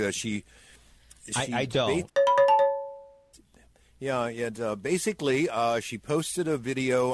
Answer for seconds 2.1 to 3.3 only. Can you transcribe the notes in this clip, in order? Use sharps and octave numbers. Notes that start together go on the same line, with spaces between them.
C#5
B5
C#5
A5
C#5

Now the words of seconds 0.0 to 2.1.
Uh, she I, she I don't.